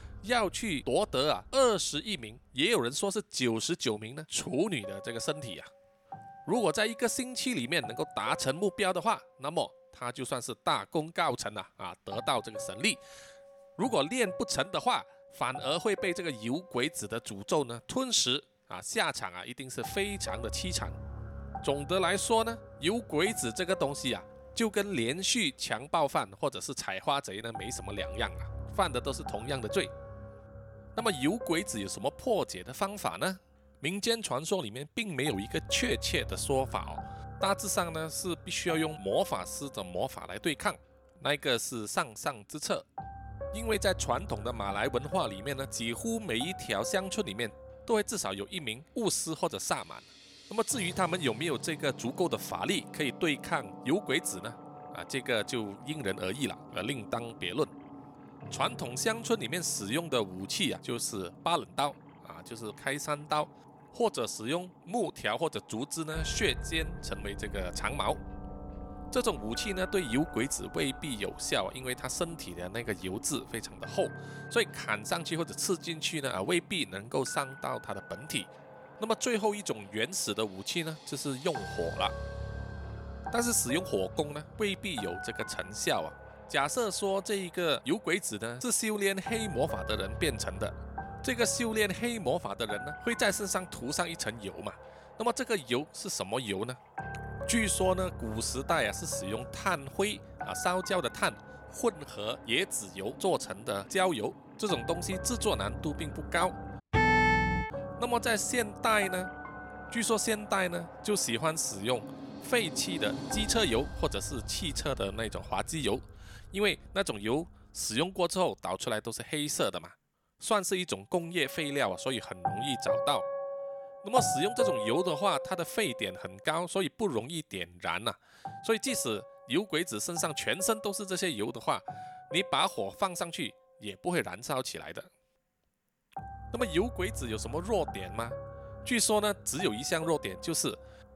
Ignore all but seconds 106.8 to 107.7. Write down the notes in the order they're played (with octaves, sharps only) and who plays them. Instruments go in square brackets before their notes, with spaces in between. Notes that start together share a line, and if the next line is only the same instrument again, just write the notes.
[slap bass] E1 B1 B3 [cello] A4